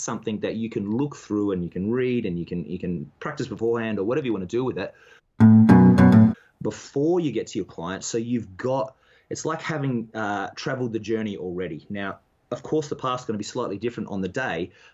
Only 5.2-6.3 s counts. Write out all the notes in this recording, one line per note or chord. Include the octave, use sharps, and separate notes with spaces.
A2
F#2 B2
F#2 B2
A2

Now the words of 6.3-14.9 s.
before you get to your client. So you've got it's like having uh, traveled the journey already. Now, of course, the path's going to be slightly different on the day,